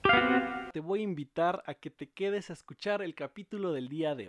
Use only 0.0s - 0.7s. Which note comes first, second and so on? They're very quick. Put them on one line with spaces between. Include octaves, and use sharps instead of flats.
G4 F5 B3 F#4 C4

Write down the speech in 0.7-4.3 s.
te voy a invitar a que te quedes a escuchar el capítulo del día de